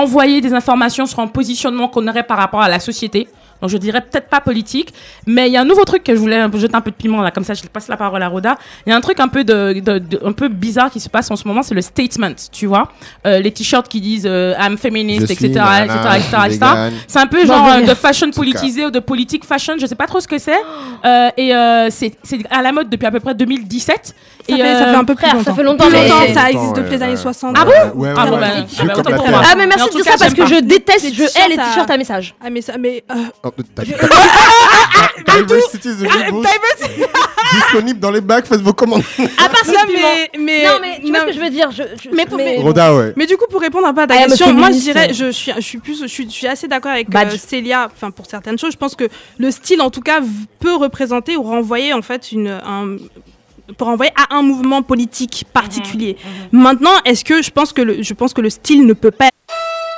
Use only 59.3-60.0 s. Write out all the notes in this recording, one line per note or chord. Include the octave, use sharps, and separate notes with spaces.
E5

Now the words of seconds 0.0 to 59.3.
envoyer des informations sur un positionnement qu'on aurait par rapport à la société. Donc je dirais peut-être pas politique, mais il y a un nouveau truc que je voulais jeter un peu de piment là, comme ça je passe la parole à Roda. Il y a un truc un peu de, de- de- un peu bizarre qui se passe en ce moment, c'est le statement, tu vois, Euh, les t-shirts qui disent euh, I'm feminist, etc., etc., etc.. C'est un peu Non, genre euh, de fashion tout cas. politisé ou de politique fashion, je sais pas trop ce que c'est. Euh, et euh, c'est à la mode depuis à peu près 2017. Ça, et fait, ça fait un peu plus frère, ça longtemps. fait longtemps, mais- longtemps, ça longtemps, existe depuis ouais, les années ouais. 60. Ah bon Ouais, ouais, Ah bon, ouais. bah, ah bah, mais merci de tout dire ça parce que je déteste, je hais les t-shirts à- t-shirts à message. Ah, mais ça, mais. euh, Oh, Diversity the boost. Disponible dans les bacs, faites vos commandes. À part non, ça, mais, mais, Non mais tu vois ce que je veux dire je, je- Mais pour- mais- Roda, ouais. Mais du coup, pour répondre un peu à ta I am a question, moi je dirais, je suis, je suis plus, je suis, je suis assez d'accord avec Badge. euh, Célia. Enfin, pour certaines choses, je pense que le style, en tout cas, peut représenter ou renvoyer en fait une, un, pour renvoyer à un mouvement politique particulier. Maintenant, est-ce que je pense que le, je pense que le style ne peut pas